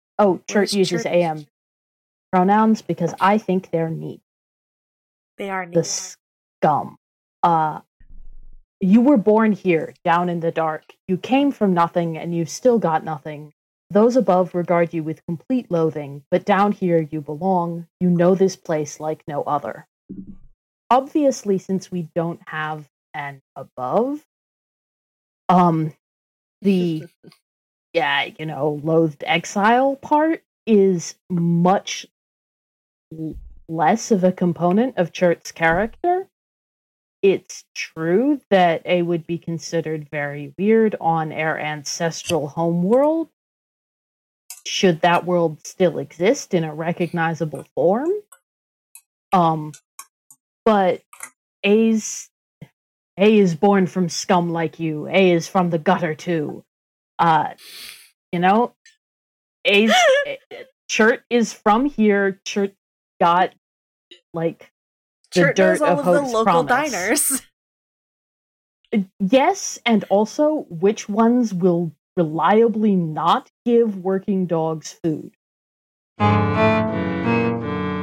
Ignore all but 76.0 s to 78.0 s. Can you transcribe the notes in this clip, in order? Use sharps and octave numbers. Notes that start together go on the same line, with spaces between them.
F2 G#2 D3 G#3
A2 A3
F#2 C#3 E3
A#2 A#3
F#2 D3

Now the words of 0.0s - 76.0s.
Oh, Chert is uses Chert? AM pronouns because I think they're neat. They are The scum. Uh you were born here, down in the dark. You came from nothing and you've still got nothing. Those above regard you with complete loathing, but down here you belong. You know this place like no other. Obviously, since we don't have an above, um, the yeah, you know, loathed exile part is much less of a component of Chert's character. It's true that A would be considered very weird on our ancestral homeworld. Should that world still exist in a recognizable form? Um, but A's A is born from scum like you. A is from the gutter too. Uh, you know, A's Chert is from here. Chert got like the Chert knows dirt all of of the local promise. diners. Yes, and also which ones will reliably not give working dogs food.